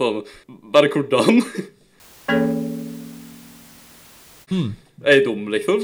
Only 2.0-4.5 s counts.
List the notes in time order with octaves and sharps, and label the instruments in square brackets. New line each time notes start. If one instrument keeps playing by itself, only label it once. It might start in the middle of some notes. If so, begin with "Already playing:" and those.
[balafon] E3 A#3 C#4 G#4 A4 C#5